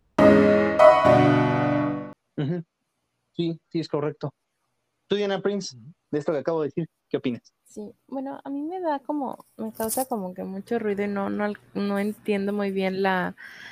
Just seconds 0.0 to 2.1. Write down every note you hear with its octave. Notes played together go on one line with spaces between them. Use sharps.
E2 G#2 G#3 C#4 D#5
D#5 E5 F#5 B5 C#6
G1 B2 D4 F#5